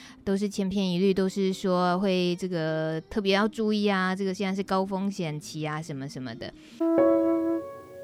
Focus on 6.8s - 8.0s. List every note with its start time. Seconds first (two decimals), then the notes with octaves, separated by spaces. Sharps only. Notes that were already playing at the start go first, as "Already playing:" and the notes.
Already playing: E4
6.98 C#5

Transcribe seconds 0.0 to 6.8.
都是千篇一律，都是说会这个特别要注意啊，这个现在是高风险期啊，什么什么的。